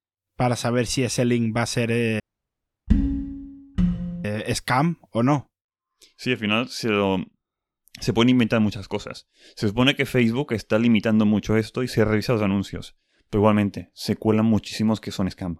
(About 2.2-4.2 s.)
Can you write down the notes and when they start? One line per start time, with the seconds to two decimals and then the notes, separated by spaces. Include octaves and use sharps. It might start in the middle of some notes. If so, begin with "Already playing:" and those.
2.90 C#4
3.78 F3